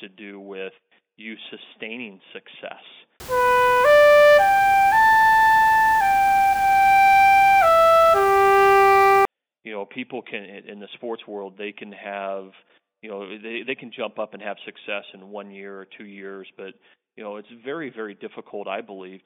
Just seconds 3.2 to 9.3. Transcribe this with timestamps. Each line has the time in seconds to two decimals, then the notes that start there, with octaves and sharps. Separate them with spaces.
3.31 B4
3.85 D5
4.39 G5
4.92 A5
6.01 G5
6.55 G5
7.62 E5
8.15 G4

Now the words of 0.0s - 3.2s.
to do with you sustaining success.